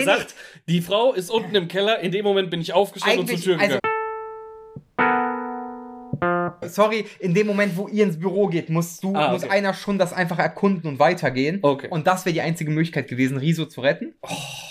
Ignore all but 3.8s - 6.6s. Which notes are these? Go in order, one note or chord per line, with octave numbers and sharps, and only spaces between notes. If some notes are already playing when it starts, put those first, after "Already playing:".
A4
B3 A4 A#4 F#5 G#5
F3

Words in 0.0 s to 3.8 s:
sagt, die Frau ist unten im Keller. In dem Moment bin ich aufgestanden und zur eigentlich, Tür gegangen.